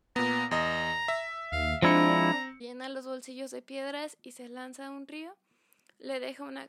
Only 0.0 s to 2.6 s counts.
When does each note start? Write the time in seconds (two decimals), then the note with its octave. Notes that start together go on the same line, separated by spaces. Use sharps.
0.16 A#2 B3 A#5
0.51 E2 D#5 A#5
1.08 E5
1.52 D#2 F5
1.82 F3 G#3 C4 D4 E4 A#5 C#7